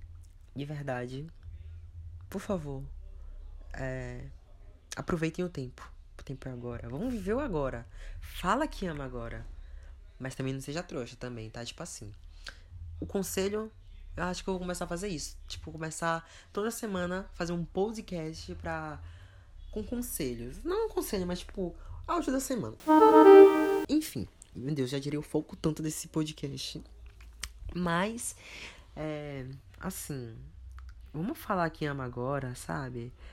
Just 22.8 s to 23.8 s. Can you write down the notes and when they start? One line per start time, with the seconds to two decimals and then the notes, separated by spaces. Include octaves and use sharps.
22.88 D#4
23.00 A4
23.12 D#4
23.24 G4